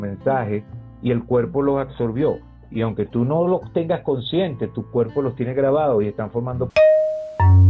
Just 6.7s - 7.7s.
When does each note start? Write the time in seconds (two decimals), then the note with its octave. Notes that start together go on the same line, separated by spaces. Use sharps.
6.76 D#5
7.40 F#2